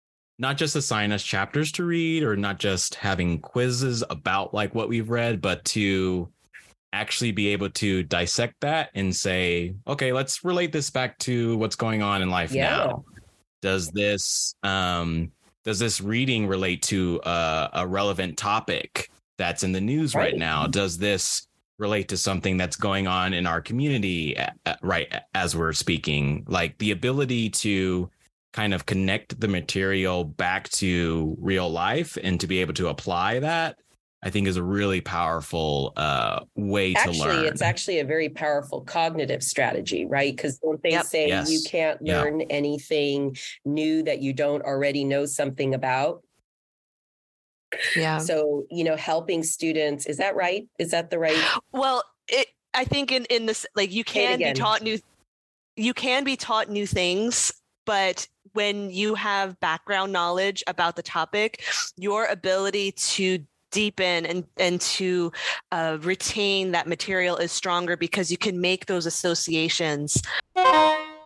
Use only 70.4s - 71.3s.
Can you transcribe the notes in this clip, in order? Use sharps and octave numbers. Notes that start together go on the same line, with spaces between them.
F#4
C5
D#4